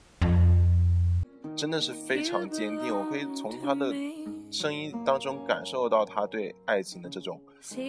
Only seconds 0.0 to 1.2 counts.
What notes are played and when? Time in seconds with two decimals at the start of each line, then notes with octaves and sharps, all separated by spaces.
0.22 F2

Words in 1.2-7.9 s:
真的是非常坚定。我可以从她的。声音当中感受到他对爱情的这种，